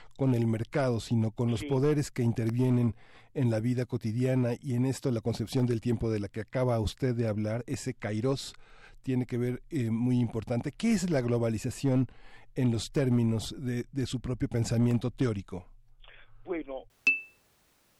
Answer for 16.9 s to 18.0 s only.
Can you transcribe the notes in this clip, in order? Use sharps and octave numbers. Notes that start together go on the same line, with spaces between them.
E7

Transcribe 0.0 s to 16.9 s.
con el mercado, sino con los sí. poderes que intervienen en la vida cotidiana y en esto la concepción del tiempo de la que acaba usted de hablar, ese kairos tiene que ver eh, muy importante. ¿Qué es la globalización en los términos de, de su propio pensamiento teórico? Bueno,